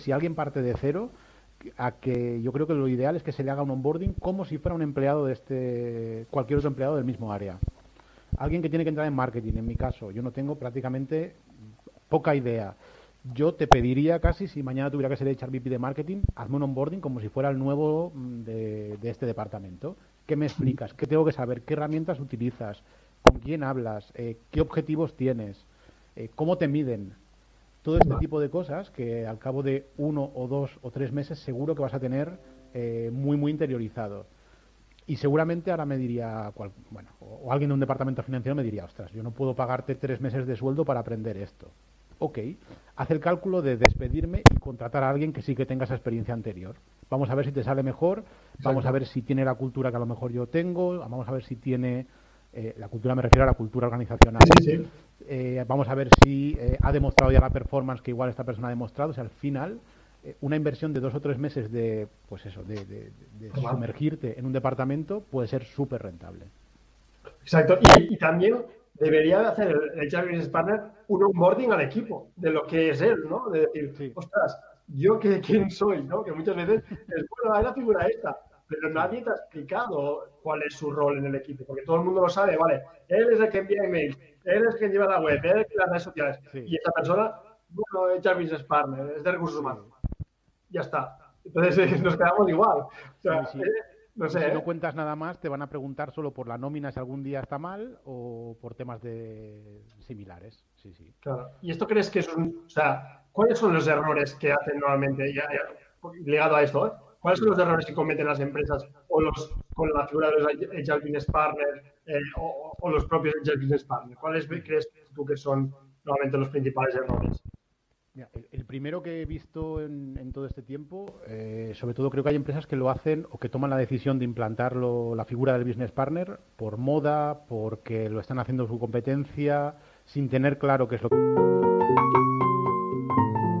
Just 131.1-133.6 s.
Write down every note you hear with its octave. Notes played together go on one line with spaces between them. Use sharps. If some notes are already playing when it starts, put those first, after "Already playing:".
C3 A4
F#3 A#4
A#3 A#4
A5
C3
C#6
C3 C#6
F#3 C6
A#3 C6
C3
C6
A2 A#5
A5
F3